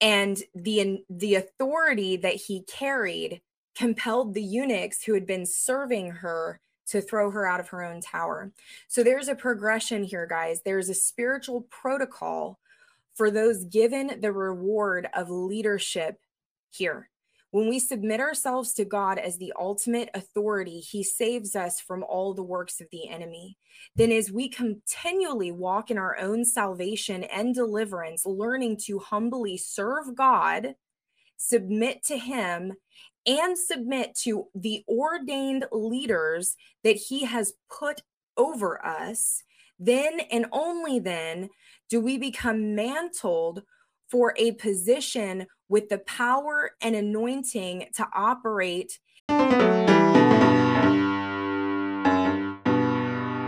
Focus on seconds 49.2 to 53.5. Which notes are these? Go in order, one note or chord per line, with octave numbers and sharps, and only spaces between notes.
D4
C4
B3
F#3 A3
E3 G3
B2 D3
A2
G2 B2
F#2
G2
F#2
G2
G2 B2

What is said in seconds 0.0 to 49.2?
And the the authority that he carried compelled the eunuchs who had been serving her to throw her out of her own tower. So there's a progression here, guys. There's a spiritual protocol for those given the reward of leadership here. When we submit ourselves to God as the ultimate authority, He saves us from all the works of the enemy. Then, as we continually walk in our own salvation and deliverance, learning to humbly serve God, submit to Him, and submit to the ordained leaders that He has put over us, then and only then do we become mantled for a position with the power and anointing to operate